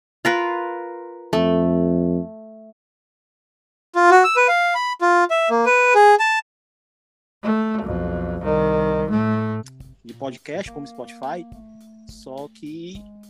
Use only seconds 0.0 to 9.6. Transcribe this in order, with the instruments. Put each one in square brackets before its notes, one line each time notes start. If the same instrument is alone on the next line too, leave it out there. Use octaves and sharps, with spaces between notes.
[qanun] F4 A#4 B4
[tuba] F2 [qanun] A3
[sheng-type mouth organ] F4
F#4
E6
B4
F5
B5
F4
E5
A#3
B4
G#4
A5
[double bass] A3
B1 F2
C2 D#3
A2 A3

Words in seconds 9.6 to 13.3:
de podcast, como Spotify, só que